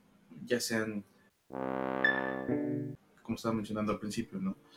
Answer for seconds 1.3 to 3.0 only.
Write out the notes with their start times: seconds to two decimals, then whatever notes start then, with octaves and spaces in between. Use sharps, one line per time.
1.52 C2
2.04 A6
2.49 B2 D3